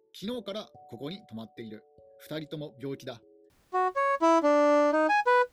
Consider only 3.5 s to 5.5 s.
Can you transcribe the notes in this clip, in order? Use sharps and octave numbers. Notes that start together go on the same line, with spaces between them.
F#4
C#5
E4
D4
D#4
G#5
B4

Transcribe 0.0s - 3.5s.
昨日からここに泊まっている。2人とも病気だ。